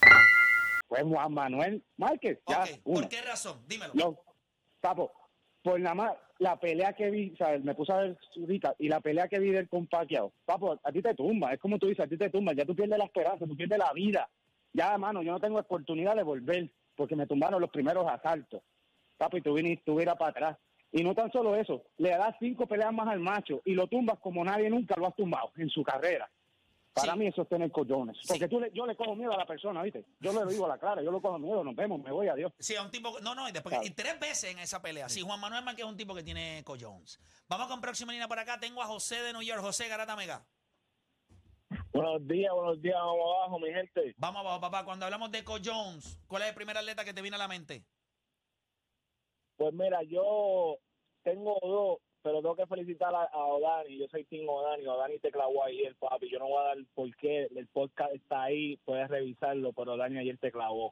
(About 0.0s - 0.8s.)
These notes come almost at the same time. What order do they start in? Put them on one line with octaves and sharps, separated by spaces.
B6 C7 F6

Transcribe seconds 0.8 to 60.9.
Pues Juan Manuel Márquez, ya, uno. ¿por qué razón? Dímelo. Lo- papo, por nada más, la pelea que vi, ¿sabes? Me puse a ver ahorita, y la pelea que vi del con Pacquiao, papo, a ti te tumba, es como tú dices, a ti te tumba, ya tú pierdes la esperanza, tú pierdes la vida. Ya, mano, yo no tengo oportunidad de volver, porque me tumbaron los primeros asaltos. Papo, y tú viniste, tú vienes para atrás. Y no tan solo eso, le das cinco peleas más al macho y lo tumbas como nadie nunca lo ha tumbado en su carrera. Para Sí. mí eso es tener collones. Sí. Porque tú le- yo le cojo miedo a la persona, ¿viste? Yo le digo a la clara, yo le cojo miedo, nos vemos, me voy, adiós. Sí, a un tipo. No, no, y después. Claro. Y tres veces en esa pelea. Sí, Juan Manuel Márquez es un tipo que tiene Jones. Vamos con próxima línea por acá. Tengo a José de New York. José Garata Mega. Buenos días, buenos días, vamos abajo, mi gente. Vamos abajo, papá. Cuando hablamos de Jones, ¿cuál es el primer atleta que te viene a la mente? Pues mira, yo tengo dos, pero tengo que felicitar a, a Odani. Yo soy Team Odani. Odani te clavó ayer, papi. Yo no voy a dar por qué. El podcast está ahí, puedes revisarlo, pero Odani ayer te clavó.